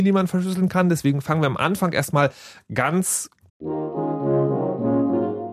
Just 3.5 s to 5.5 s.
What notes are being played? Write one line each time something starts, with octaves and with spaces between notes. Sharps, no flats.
D#2 D#3 A#3 F4
D#3 G#3 C#4 F4 G#4
C#3 G#3 C#4 F4
C3 D#3 F#3
A#2 G#3 C#4 F4
G#2 F#3 A#3 F4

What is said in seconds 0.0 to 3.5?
die man verschlüsseln kann. Deswegen fangen wir am Anfang erstmal ganz